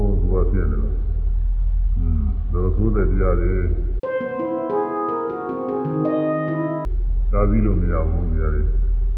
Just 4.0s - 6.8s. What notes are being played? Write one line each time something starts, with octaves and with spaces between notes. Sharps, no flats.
C5
B3
E4
G#4
A#4
F#4
C4
G#4
D#3
D#5
E4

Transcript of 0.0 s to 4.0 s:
သူကဖြစ်နေတာอืมဒါသို့တဲ့တရားတွေ